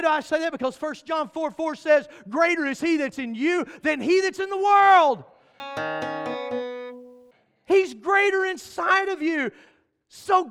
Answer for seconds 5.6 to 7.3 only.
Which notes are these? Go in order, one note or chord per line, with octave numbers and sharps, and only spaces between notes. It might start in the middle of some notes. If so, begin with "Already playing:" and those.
Already playing: C#4
D#3
C#4
B3
B3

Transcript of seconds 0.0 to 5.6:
do I say that? Because 1 John 4 4 says, Greater is he that's in you than he that's in the world.